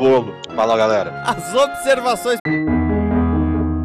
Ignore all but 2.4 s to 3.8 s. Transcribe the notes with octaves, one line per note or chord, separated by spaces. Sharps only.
D#3 B6
E2
G#3
E2
D#3
E2